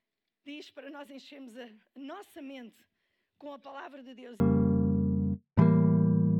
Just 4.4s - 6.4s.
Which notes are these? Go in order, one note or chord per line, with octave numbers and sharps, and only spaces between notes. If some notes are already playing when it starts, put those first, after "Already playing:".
Already playing: F2 C#3 G3 A#3
A2 E3 G3 A#3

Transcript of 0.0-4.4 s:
diz para nós enchermos a nossa mente com a palavra de Deus.